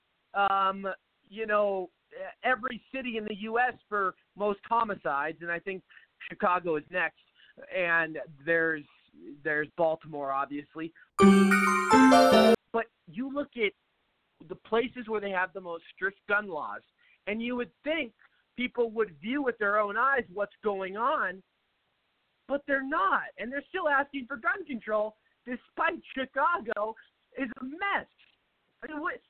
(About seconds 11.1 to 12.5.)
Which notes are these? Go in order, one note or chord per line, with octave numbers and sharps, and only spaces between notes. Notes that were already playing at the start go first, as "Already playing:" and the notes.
G3 F#4 G4 D6
D#6 F6 F#6 A#6 C#7 D7
C6
C4 A4 A5 E6
C5 D5 F5 D6 E6 F#6
A3 G4 A#4 E5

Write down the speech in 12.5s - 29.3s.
but you look at the places where they have the most strict gun laws, and you would think people would view with their own eyes what's going on, but they're not, and they're still asking for gun control despite Chicago is a mess. I mean, what,